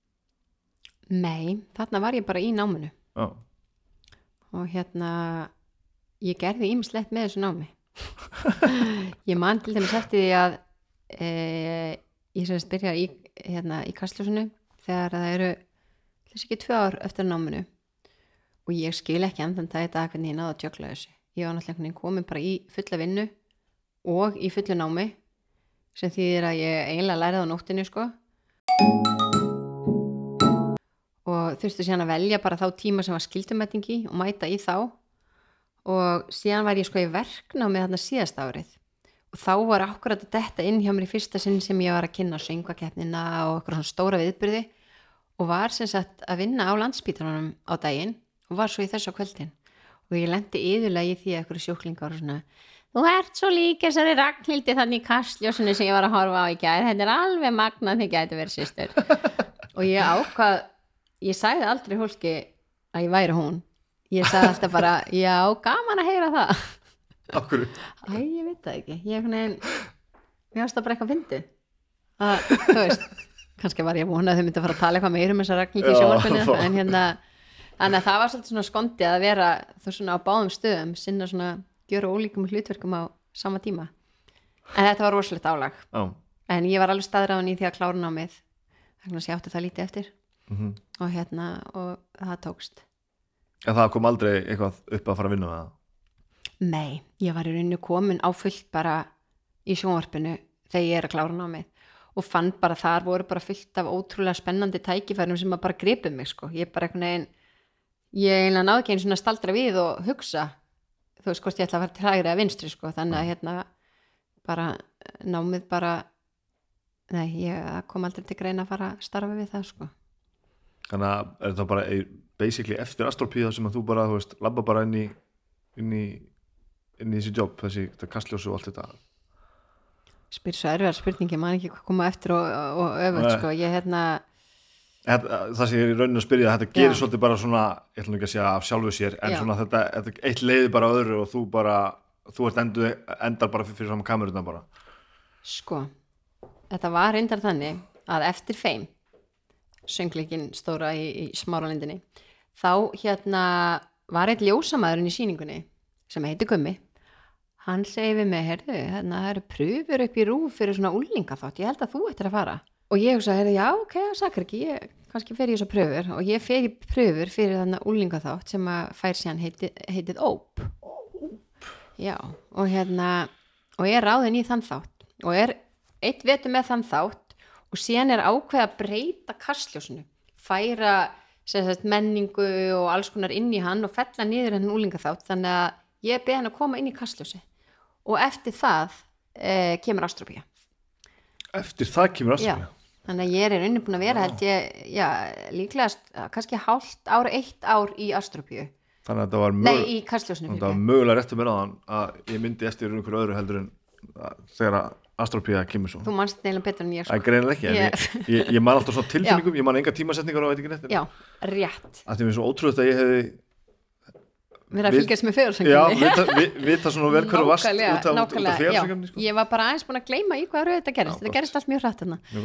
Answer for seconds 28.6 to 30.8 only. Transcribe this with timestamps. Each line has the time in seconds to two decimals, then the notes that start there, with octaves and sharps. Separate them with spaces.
28.68 F#5
28.79 A2 G#3 C#4 G#5
29.05 E6
29.19 D#6
29.32 C#2 C#3 G#3 E6
29.86 C#2 C#3 G#3
30.40 C#2 C#3 E3 A3 C#4 E6